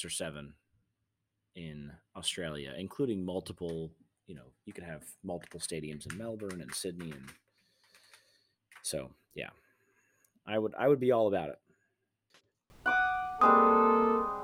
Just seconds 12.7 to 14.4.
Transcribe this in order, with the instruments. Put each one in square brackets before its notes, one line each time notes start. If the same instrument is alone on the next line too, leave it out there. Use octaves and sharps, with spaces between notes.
[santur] F#5 D6 D#6
[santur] G3 G#3 C4 [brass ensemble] A#3 A4 [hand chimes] D#6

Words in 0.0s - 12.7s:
or seven in Australia, including multiple. You know, you could have multiple stadiums in Melbourne and Sydney, and so yeah, I would I would be all about it.